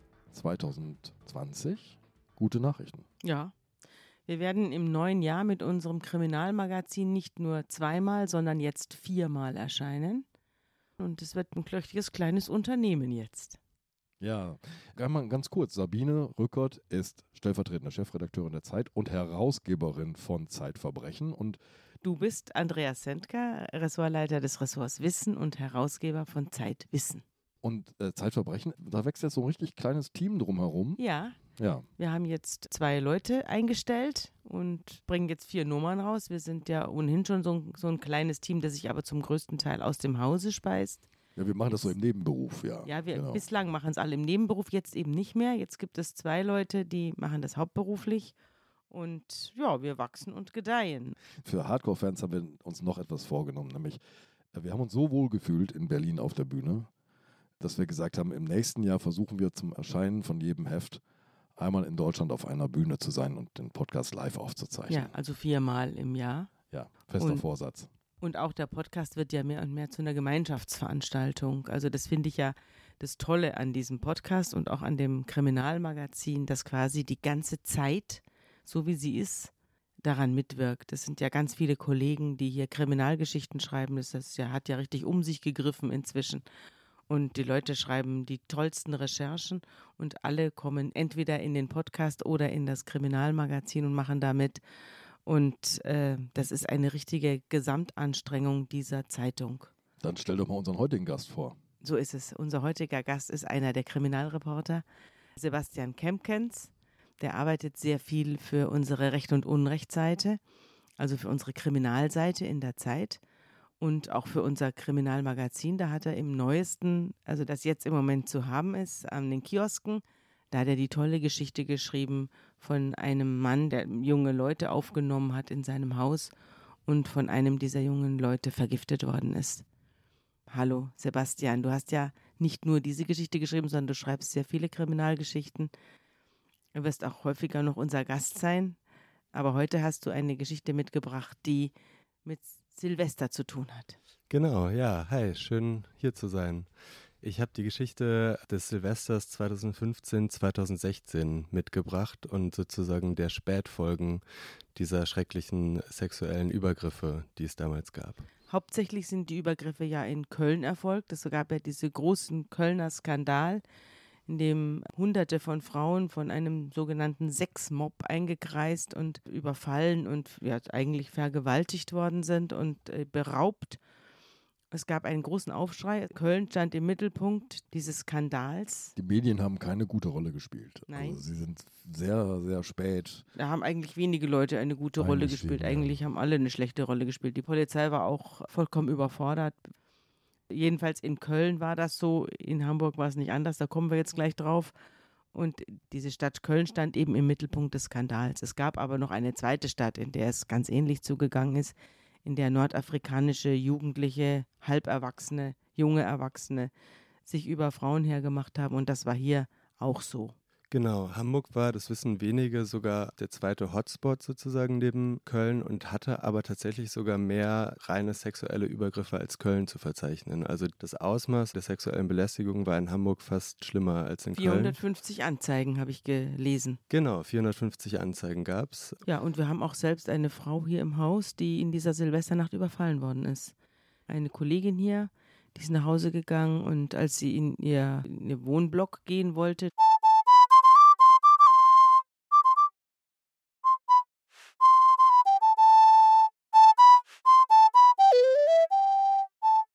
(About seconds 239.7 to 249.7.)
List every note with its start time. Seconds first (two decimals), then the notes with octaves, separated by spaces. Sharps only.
239.79 A5
240.03 A5
240.27 B5
240.51 C6
240.63 C6
240.76 D6
241.00 C6
241.23 D6
241.39 D6
241.47 C6
242.32 D6
242.45 C6
242.57 D6
243.65 C6
243.89 B5
244.61 C6
244.98 C6
245.10 B5
245.26 G5
245.41 A5
245.58 A5
246.54 A5
246.78 B5
247.26 C6
247.50 A5
247.74 B5
247.98 G5
248.12 B4
248.24 C5
248.35 D5
248.47 E5
248.71 G5
249.43 A5